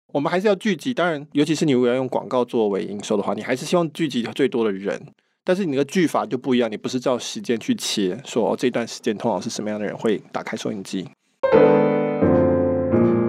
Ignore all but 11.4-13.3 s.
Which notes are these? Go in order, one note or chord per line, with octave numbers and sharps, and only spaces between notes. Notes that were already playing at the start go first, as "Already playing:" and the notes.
C5
D#3 G#3 B3 D4 A4 B4
F#2 D3 F3 A3 C4
A#2 F3 G#3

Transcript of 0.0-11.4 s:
我们还是要聚集，当然，尤其是你如果要用广告作为营收的话，你还是希望聚集最多的人。但是你的句法就不一样，你不是照时间去切，说哦，这段时间通常是什么样的人会打开收音机，